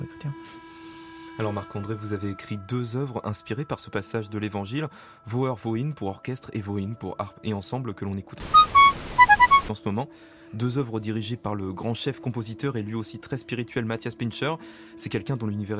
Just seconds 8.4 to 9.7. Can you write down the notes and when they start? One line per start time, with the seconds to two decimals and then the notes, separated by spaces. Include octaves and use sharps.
8.54 D#6
8.75 C#6
9.18 B5
9.29 G#5
9.39 B5
9.51 C#6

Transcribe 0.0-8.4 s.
les chrétiens. Alors Marc-André, vous avez écrit deux œuvres inspirées par ce passage de l'Évangile, Voer Voin pour orchestre et Voin pour harpe et ensemble que l'on écoute